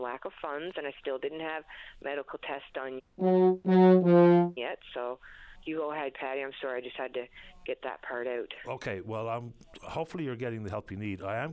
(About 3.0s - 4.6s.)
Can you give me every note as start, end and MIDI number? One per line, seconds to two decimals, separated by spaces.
3.20 3.48 54
3.66 3.95 54
4.03 4.43 53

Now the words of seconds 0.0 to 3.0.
lack of funds, and I still didn't have medical tests done